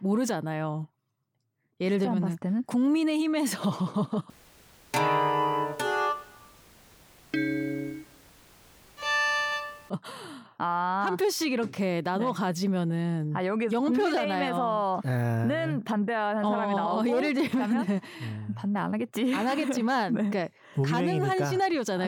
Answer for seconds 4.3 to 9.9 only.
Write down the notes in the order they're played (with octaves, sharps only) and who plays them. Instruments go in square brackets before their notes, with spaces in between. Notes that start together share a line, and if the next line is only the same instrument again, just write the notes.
[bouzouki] D3 D#3 [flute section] D#4 G#4 B5
[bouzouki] D4 [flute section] F#4 G#4
[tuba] C#3 [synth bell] D#4
[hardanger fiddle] D5 A5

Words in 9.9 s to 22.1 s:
아, 한 표씩 이렇게 나눠 네. 가지면은 아 여기 영표잖아요. 국민의힘에서는 아, 반대하는 사람이 어, 나오고 예를 들면 예. 반대 안 하겠지. 안 하겠지만 네. 그러니까. 가능한 시나리오잖아요.